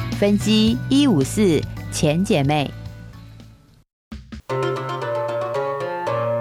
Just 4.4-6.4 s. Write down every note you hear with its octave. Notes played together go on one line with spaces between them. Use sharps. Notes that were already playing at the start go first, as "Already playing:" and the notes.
C3 F4
F4
C3 E4
F4
A#2 B4
A4
A#2 F4
F#4
C#3 C#4
F3
A#2 C#4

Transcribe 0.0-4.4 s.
分机一五四前姐妹。